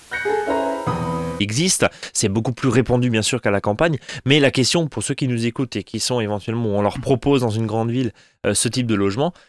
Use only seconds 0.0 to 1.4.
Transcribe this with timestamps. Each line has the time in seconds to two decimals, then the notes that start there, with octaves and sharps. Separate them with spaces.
0.11 F#6 G6 A#6 C#7
0.25 G#4 A4
0.46 C#4 E4 B4 C5 A#5
0.87 E2 C4 B4 B5 D#6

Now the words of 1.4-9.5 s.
existe. C'est beaucoup plus répandu bien sûr qu'à la campagne. Mais la question pour ceux qui nous écoutent et qui sont éventuellement, on leur propose dans une grande ville euh, ce type de logement,